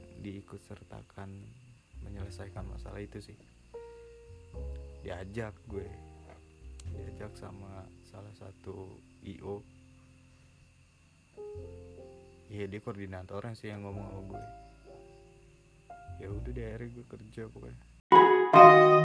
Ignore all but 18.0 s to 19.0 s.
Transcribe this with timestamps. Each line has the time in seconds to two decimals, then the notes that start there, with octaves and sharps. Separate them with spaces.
18.12 F#4 G#4 B5
18.53 D#3 F#4 D#5 F5 C6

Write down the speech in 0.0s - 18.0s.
diikut sertakan menyelesaikan masalah itu sih. Diajak gue diajak sama salah satu io Iya dia koordinatornya sih yang ngomong sama gue. Ya udah deh akhirnya gue kerja pokoknya.